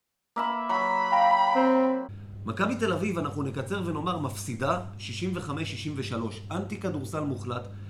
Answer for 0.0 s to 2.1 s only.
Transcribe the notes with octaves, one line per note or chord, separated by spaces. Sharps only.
A#3 E5 B5
F#3 B5
F5 G5 A#5
C4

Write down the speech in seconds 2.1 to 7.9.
מכבי תל אביב, אנחנו נקצר ונאמר, מפסידה 65-63, אנטי כדורסל מוחלט.